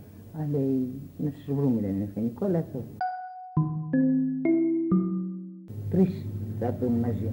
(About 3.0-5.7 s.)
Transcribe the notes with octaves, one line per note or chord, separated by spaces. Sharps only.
F#5
D#3
C4
E4
F#3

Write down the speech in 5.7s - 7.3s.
τρεις θα έρθουν μαζί.